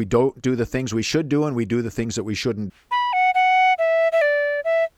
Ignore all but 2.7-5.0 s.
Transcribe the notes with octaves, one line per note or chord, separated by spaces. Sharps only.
B5
F#5
F#5
E5
E5
D5
E5